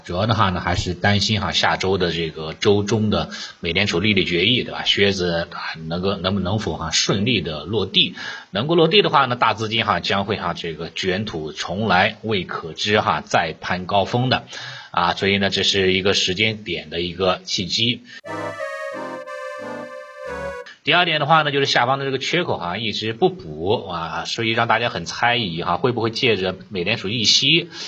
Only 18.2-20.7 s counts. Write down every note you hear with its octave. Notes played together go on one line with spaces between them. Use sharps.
G#2 E3 G#3 C4 D#4 D5 E5
C#5 D#5
C3 F3 G#3 C4 D#4 C5 D5
C5 D5
A2 E3 G#3 B3 D4
D2 C#3 F#3 B4 C#5